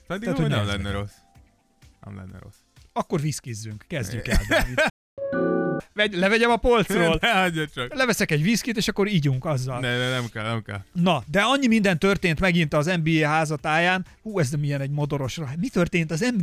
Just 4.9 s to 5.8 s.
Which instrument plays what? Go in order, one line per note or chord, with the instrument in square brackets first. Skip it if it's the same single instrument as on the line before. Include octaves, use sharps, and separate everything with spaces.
[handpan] C#5
[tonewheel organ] F3 A#3 F#4 [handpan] C4 E4 [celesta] A4 D6 F#6
[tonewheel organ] D#3 [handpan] E3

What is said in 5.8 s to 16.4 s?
Vegy, levegyem a polcról, Ne csak. leveszek egy viszkit, és akkor ígyunk azzal. Ne, ne, nem kell, nem kell. Na, de annyi minden történt megint az NBA házatáján. Hú, ez milyen egy modoros. Mi történt az NBA?